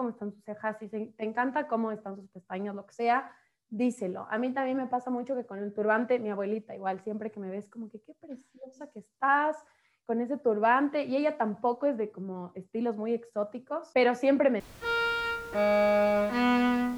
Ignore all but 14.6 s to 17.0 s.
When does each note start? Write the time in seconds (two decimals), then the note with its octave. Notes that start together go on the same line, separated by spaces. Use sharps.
14.83 A#4
15.55 G#3
16.32 B3